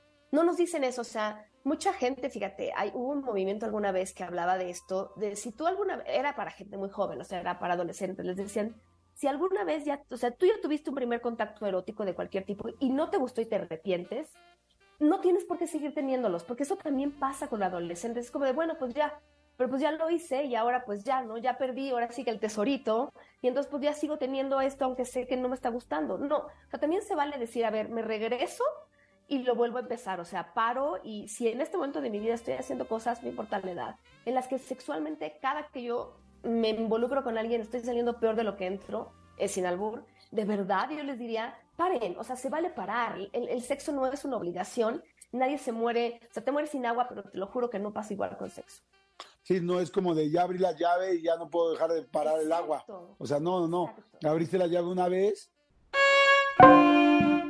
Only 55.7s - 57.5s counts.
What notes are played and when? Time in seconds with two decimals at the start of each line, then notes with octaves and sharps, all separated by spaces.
55.95 C#5
56.60 D4 F4 C5 F#5